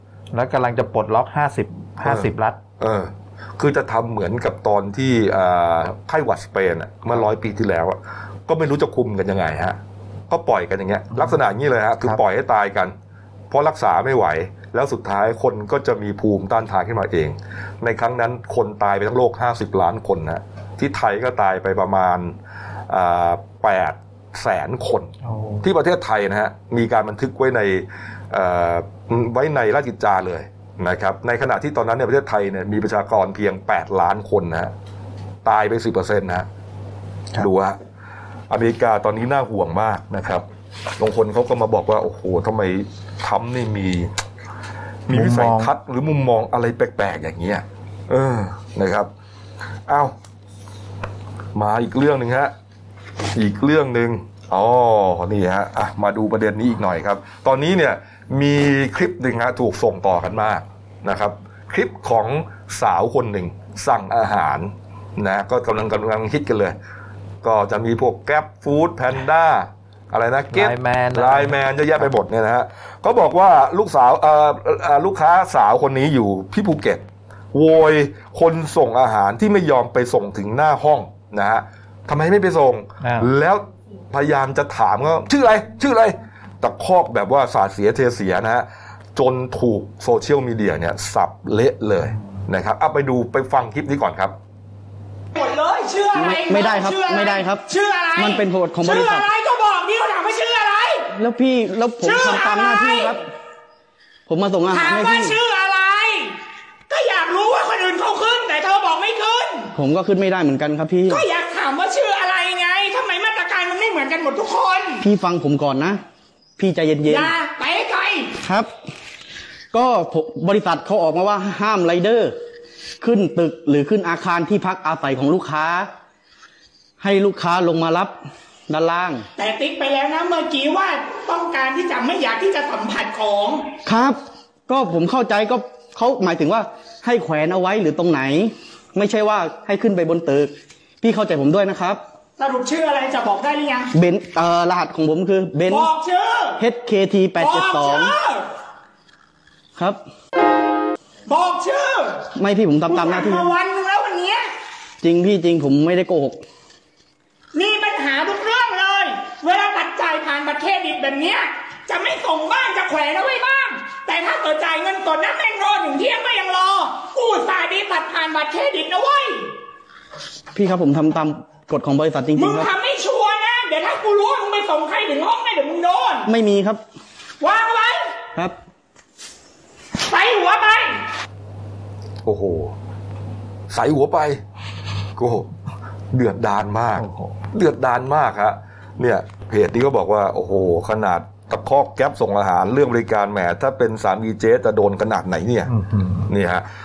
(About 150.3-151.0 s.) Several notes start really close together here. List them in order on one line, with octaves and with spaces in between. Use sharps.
C5 F4 G#4 D#4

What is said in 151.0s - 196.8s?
บอกชื่อไม่พี่ผมทำตามหน้าที่มาวันนึงแล้ววันนี้จริงพี่จริงผมไม่ได้โกหกมีปัญหาทุกเรื่องเลยเวลาบัตรจ่ายผ่านบัตรเครดิตแบบเนี้ยจะไม่ส่งบ้านจะแขวนเอาไว้บ้างแต่ถ้าเกิดจ่ายเงินสดนะแม่งรอถึงเที่ยงก็ยังรอกูสายดีบัตรผ่านบัตรเครดิตนะเว้ยพี่ครับผมทำตามกฎของบริษัทจริงๆมึงทำไม่ชัวร์นะ เดี๋ยวถ้ากูรู้มึงไปส่งใครถึงห้องได้เดี๋ยวมึงโดนไม่มีครับวางไว้ครับใส่หัวไปโอ้โหใส่หัวไปโอ้เดือดดานมากเดือดดานมากฮะเนี่ยเพจนี้ก็บอกว่าโอ้โหขนาดตะคอกแก๊ปส่งอาหารเรื่องบริการแหมถ้าเป็นสามีเจ๊จะโดนขนาดไหนเนี่ยนี่ฮะ